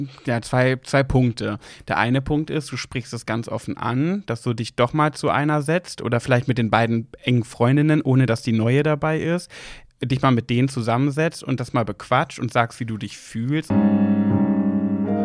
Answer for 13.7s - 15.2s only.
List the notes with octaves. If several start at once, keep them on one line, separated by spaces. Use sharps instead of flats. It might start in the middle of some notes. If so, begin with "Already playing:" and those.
Already playing: G#2 G3 C#4
G#2 G3 C#4
G#3 D#4 A#4 F5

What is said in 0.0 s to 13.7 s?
ja, zwei, zwei Punkte. Der eine Punkt ist, du sprichst es ganz offen an, dass du dich doch mal zu einer setzt oder vielleicht mit den beiden engen Freundinnen, ohne dass die neue dabei ist dich mal mit denen zusammensetzt und das mal bequatscht und sagst, wie du dich fühlst